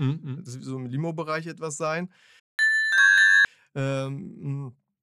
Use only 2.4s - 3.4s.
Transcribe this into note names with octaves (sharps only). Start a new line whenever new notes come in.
A6
G6
C#6 F#6 G#6
A6